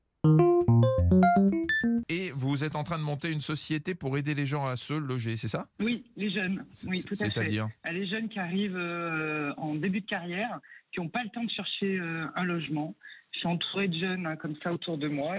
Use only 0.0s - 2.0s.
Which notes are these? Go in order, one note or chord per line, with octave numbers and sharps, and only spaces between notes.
D#3
F4
A#2
C5
F2
F#3
F5
G3
E4
A6
A#3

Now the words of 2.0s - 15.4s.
Et vous êtes en train de monter une société pour aider les gens à se loger, c'est ça? Oui, les jeunes. Oui, tout à fait. C'est-à-dire? Ah, Les jeunes qui arrivent euh, en début de carrière, qui n'ont pas le temps de chercher euh, un logement. Je suis entourée de jeunes hein, comme ça autour de moi.